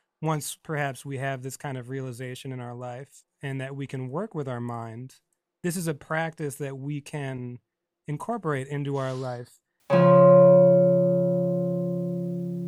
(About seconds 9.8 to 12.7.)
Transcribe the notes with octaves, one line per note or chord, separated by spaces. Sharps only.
C#3 F3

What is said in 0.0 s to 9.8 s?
once perhaps we have this kind of realization in our life and that we can work with our mind, this is a practice that we can incorporate into our life